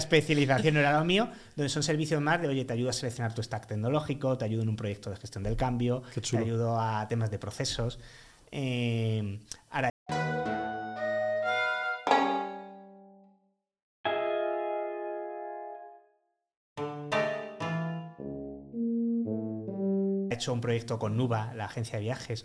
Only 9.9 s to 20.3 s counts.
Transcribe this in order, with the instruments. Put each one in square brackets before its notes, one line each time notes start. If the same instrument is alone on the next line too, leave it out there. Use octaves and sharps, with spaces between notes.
[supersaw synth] D#2 B4 [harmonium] F#5
[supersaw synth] A2
[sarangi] D#5
[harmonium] B4 F#5 [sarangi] F5
[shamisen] G3 C#4
[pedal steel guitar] F4 G#4 D#5 E5 G#5
[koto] D3
G#3 A3 G4 D5 D#5 A#5
E3 F4
[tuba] C#2
A#3
A2
G3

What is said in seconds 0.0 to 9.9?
especialización no era lo mío, donde son servicios más de oye, te ayudo a seleccionar tu stack tecnológico, te ayudo en un proyecto de gestión del cambio, te ayudo a temas de procesos. Eh, ahora